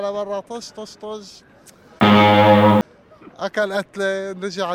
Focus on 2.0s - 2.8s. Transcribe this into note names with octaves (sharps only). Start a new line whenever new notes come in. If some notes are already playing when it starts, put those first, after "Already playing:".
G#2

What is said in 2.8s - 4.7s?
أكل قتله رجع